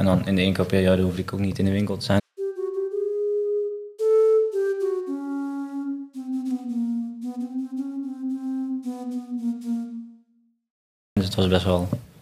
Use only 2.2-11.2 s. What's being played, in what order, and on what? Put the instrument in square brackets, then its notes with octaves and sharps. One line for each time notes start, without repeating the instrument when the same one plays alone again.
[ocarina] G4
F#4
G4
G#4
A4
G4
F#4
C#4
C4
C4
C4
B3
A#3
B3
C4
C4
C#4
C4
C4
B3
B3
A#3
A#3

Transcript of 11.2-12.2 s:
Dus het was best wel,